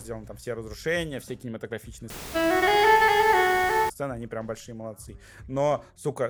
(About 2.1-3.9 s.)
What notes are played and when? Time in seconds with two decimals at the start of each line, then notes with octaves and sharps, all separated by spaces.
2.35 E4
2.51 F#4
2.62 F#4
2.68 G#4
2.84 A4
3.01 A4
3.09 G#4
3.21 A4
3.33 F#4
3.70 A4